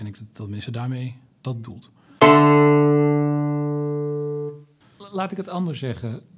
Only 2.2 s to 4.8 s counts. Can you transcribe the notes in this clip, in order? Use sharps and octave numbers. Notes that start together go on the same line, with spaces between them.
D3 A4 E5 C6